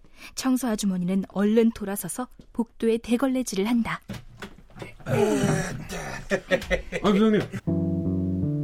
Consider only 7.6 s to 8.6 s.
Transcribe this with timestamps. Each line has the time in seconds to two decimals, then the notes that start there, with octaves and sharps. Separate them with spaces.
7.67 F#2 E3
8.05 F#2
8.42 D3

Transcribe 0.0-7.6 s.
청소 아주머니는 얼른 돌아서서 복도에 대걸레질을 한다. 아, 부장님.